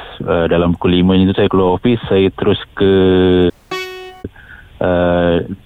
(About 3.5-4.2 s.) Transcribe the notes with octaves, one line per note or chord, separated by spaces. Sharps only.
F#4